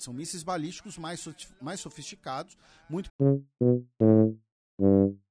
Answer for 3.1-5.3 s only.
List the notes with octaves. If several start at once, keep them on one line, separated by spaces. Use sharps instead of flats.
C#3
B2
A2
G2